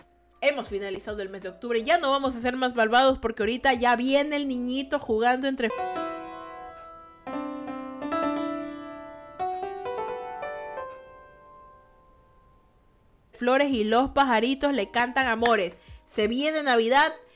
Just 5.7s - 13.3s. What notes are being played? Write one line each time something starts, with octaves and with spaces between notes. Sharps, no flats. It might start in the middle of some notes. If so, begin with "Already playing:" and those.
Already playing: B4 C5
F#4
E4
C4
D4
C4
D4
E4
D4
E4
F#4
G4
B4
A4
B4
D5
C5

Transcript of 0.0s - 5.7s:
hemos finalizado el mes de octubre. Ya no vamos a ser más malvados porque ahorita ya viene el niñito jugando entre